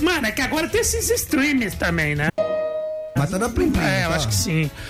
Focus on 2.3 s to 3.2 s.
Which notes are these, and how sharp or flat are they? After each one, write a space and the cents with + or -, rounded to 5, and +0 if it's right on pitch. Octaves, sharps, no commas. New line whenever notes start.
A#4 +45 D#5 +0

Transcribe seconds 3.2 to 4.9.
Mas tá na Plim Plim, É, eu tá? acho que sim.